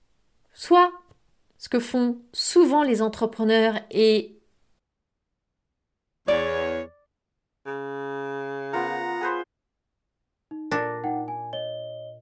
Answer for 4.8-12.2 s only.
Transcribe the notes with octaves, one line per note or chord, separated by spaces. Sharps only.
E2 C#5 D5
C#3
B3 F4 A#4 F#5 A#5
G#4 B4 C5
D#4
A#2 D4 A#6
D#4 F#5 G5
G#5
C#5 D#5 G7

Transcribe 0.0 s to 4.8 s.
Soit ce que font souvent les entrepreneurs et